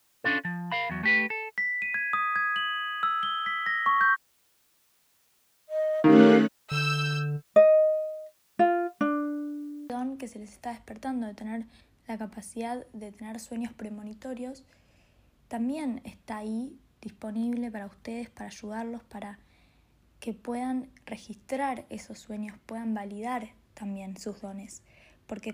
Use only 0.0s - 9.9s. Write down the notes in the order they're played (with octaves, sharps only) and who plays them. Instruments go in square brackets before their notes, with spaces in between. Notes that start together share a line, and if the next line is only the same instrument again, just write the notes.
[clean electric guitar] C#4 D4 F4 A4
F3
A#4 F5 B5
E2 F#3
A3 G4 B4
A4
[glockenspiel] B6
D#7
G#6
D#6
G#6
F#7
E6
G7
B6
A#6
C#6
G6
[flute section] D#5
[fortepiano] D#3 [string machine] A3 C#4 F#6 [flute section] G4 A#4 F5
[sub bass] D3 [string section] E6 G6
[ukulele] D#5
F4
D4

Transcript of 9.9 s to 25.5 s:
don que se les está despertando de tener la capacidad de tener sueños premonitorios también está ahí disponible para ustedes, para ayudarlos, para que puedan registrar esos sueños, puedan validar también sus dones. Porque